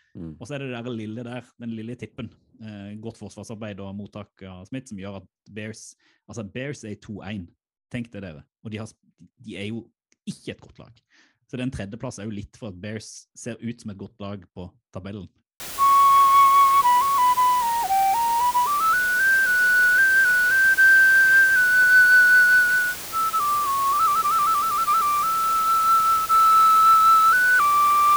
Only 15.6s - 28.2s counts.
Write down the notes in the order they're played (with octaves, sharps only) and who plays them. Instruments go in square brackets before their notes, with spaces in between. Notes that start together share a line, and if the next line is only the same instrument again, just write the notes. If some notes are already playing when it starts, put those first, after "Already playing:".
[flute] C#6
B5
C#6
B5
B5
A#5
F#5
G5
A#5
B5
B5
D6
E6
F#6
G6
F#6
G6
F#6
G6
G6
F#6
E6
E6
D6
C#6
D6
E6
D6
E6
D6
E6
D6
E6
D6
E6
D6
E6
D6
E6
D6
E6
E6
F#6
D6